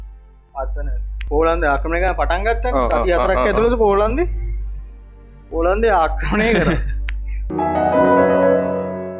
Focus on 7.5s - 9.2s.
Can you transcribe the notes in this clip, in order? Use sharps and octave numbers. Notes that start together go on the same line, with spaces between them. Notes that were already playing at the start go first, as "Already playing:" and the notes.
Already playing: E2 D#3 F#3
E5 G#5
D#5 F#5
F#2 C#3 F#3 B4 D#5
B4 D#5
C#5 E5
B4 D#5
C#5 E5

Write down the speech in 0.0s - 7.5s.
අත්තන පෝලන්ද ආක්‍රමණය පටන්ගත්ත හතරක් ඔව්, ඔව්. ඇතුළද පෝලන්ද. පෝලන්ද ආක්‍රමණය කර.